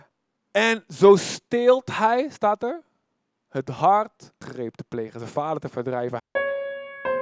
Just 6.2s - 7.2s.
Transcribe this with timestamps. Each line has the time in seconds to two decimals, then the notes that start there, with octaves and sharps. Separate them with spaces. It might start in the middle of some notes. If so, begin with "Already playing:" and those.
6.35 C#5
7.05 C5